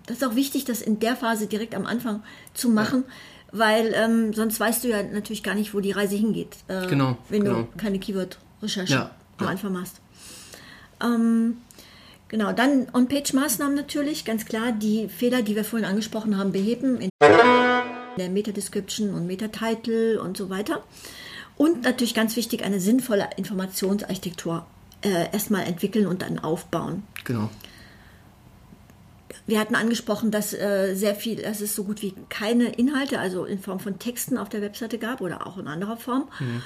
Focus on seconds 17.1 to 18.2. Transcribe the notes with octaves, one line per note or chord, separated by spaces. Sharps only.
D3
G#2
E3
A#3
B3